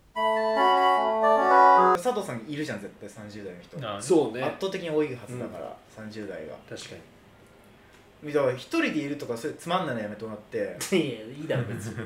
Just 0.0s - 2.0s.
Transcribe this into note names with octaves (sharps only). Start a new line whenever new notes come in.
A3 B5
A5
C#4 F#4 B5
B5
A3
D5
C#4 F#4
B4
F#3 G#4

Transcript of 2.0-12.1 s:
佐藤さんいるじゃん絶対30代の人。なそうね。圧倒的に多いはずだから、30代が確か だから一人でいるとかそれつまんないのやめてもらって。に いやいいだろ別に。